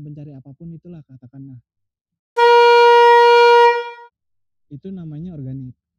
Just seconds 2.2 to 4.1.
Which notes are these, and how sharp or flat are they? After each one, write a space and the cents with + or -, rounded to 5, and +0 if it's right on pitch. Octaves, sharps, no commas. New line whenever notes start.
A#4 +35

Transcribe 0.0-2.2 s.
pencari apa pun itulah katakanlah.